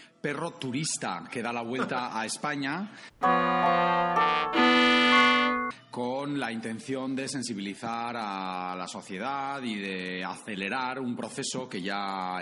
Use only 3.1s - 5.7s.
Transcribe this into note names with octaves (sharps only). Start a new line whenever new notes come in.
F3 B3 C#5
C5 F5 A5 C#6
D#3 A4 D6
B3 D4 E4
C#6 F#6 C7